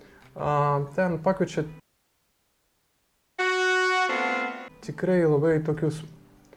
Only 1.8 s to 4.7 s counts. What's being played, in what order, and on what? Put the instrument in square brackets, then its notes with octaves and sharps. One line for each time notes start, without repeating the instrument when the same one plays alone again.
[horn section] F#4
A3 B3 C4 D4 F4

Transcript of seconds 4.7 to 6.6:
tikrai labai tokius